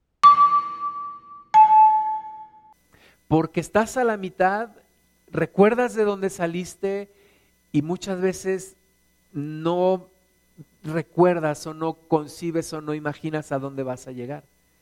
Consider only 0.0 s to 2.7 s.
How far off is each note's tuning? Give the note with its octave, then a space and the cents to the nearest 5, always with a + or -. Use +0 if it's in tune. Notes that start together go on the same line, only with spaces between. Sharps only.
D6 -20
A5 -30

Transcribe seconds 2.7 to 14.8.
porque estás a la mitad, recuerdas de dónde saliste y muchas veces no recuerdas o no concibes o no imaginas a dónde vas a llegar.